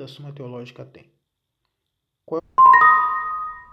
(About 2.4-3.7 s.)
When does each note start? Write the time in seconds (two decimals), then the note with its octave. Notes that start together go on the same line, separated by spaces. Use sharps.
2.58 C6
2.66 B5
2.74 A#6
2.81 D#6